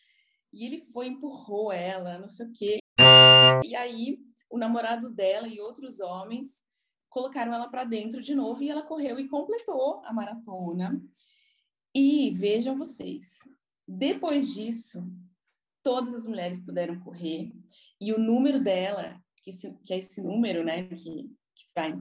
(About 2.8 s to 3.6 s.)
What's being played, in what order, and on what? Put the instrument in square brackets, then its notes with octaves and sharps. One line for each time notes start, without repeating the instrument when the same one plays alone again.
[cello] C3 [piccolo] F7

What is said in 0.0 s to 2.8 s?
E ele foi, empurrou ela, não sei o quê.